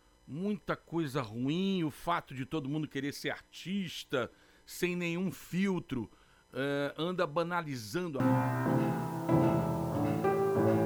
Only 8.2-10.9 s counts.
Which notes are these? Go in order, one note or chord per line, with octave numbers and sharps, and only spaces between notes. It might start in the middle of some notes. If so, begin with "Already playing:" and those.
Already playing: C2 B2 C4
D2 C3 E3
E1 D2 C3 E3 E4
A1 G2 D3
G4
A1 A2 E3